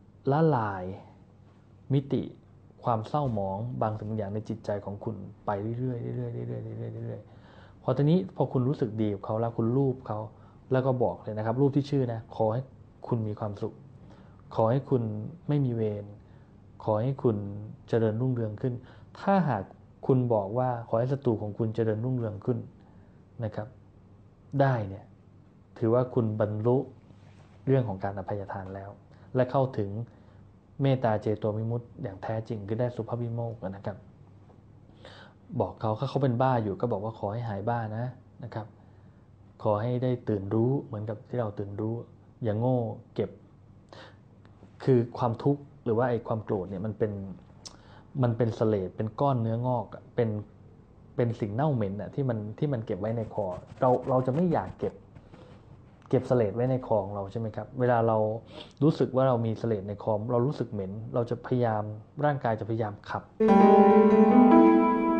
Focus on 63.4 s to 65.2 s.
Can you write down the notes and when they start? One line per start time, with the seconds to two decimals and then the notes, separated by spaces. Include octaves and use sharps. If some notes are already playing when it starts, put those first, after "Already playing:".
Already playing: A3
63.48 G3
63.60 G#3
63.90 A3
64.10 A3
64.31 B3
64.51 E4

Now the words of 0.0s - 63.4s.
ละลายมิติความเศร้าหมองบางสิ่งอย่างในจิตใจของคุณไปเรื่อยๆเรื่อยๆเรื่อยๆเรื่อยๆเรื่อยๆพอตอนนี้พอคุณรู้สึกดีกับเขาแล้วคุณรูปเขาแล้วก็บอกเลยนะครับ รูปที่ชื่อนะขอให้คุณมีความสุขขอให้คุณไม่มีเวรขอให้คุณเจริญรุ่งเรืองขึ้นถ้าหากคุณบอกว่าขอให้ศัตรูของคุณเจริญรุ่งเรืองขึ้นนะครับได้เนี่ยถือว่าคุณบรรลุเรื่องของการอภัยทานแล้วและเข้าถึงเมตตาเจโตวิมุตต์อย่างแท้จริงคือได้สุภาพวิโมกนะครับบอกเขาถ้าเขาเป็นบ้าอยู่ก็บอกว่าขอให้หายบ้านะนะครับขอให้ได้ตื่นรู้เหมือนกับที่เราตื่นรู้อย่างโง่เก็บคือความทุกข์หรือว่าไอ้ความโกรธเนี่ยมันเป็นมันเป็นสเลดเป็นก้อนเนื้องอกเป็นเป็นสิ่งเน่าเหม็นอะที่มันที่มันเก็บไว้ในคอเราเราจะไม่อยากเก็บเก็บสเลดไว้ในคอของเราใช่ไหมครับ เวลาเรารู้สึกว่าเรามีสเลดในคอเรารู้สึกเหม็น เราจะพยายามร่างกายจะพยายามขับ